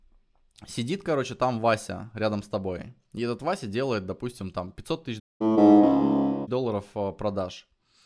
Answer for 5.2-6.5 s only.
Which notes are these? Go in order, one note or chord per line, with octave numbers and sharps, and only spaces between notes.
A2
G#2
C#2